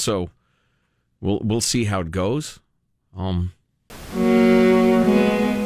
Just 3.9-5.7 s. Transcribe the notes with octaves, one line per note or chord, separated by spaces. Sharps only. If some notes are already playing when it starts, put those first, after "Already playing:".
F#3 A#3
G#3 B3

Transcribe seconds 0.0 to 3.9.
so we'll we'll see how it goes. Um,